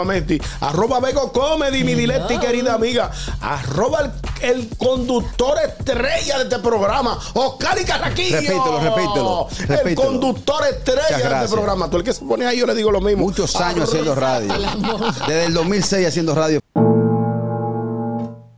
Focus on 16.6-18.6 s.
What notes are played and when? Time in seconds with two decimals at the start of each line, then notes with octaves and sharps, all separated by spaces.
16.76 A#2 E3 A3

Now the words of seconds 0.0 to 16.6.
Amesti, arroba Bego Comedy, mi Diletti querida amiga, arroba el, el conductor estrella de este programa, Oscar y Carraquillo. Repítelo, repítelo, El conductor estrella de este programa. Tú el que se pone ahí, yo le digo lo mismo. Muchos años haciendo radio. Desde el 2006 haciendo radio de